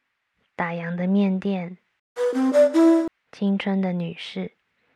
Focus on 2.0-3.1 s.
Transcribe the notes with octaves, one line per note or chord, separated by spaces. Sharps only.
B4
C4
D5
E4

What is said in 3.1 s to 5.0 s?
青春的女士，